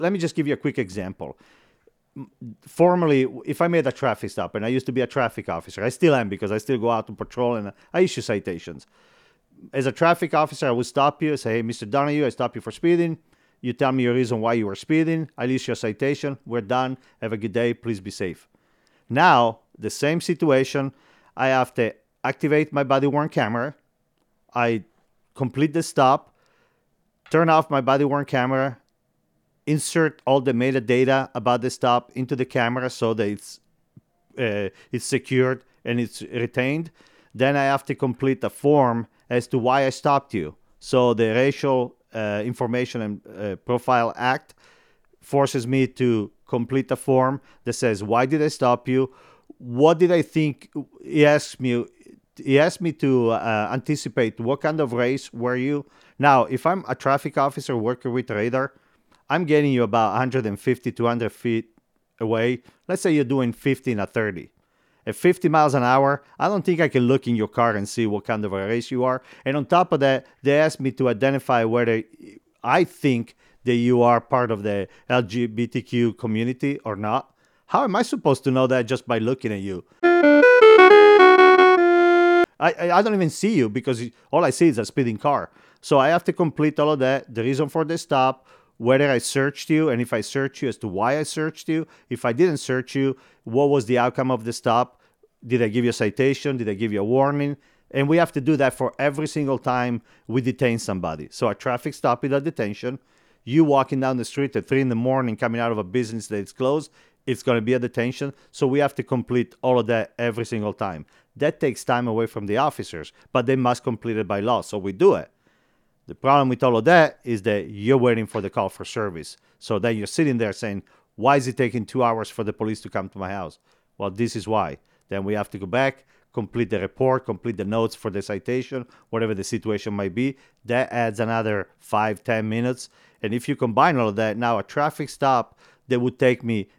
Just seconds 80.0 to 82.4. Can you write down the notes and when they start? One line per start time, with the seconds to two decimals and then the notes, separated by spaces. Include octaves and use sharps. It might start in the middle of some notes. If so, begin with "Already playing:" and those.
80.03 F4
80.23 D4
80.42 B4
80.61 A4
80.78 F#4
80.90 G#4
81.19 F#4
81.38 F#4
81.58 F#4
81.77 F4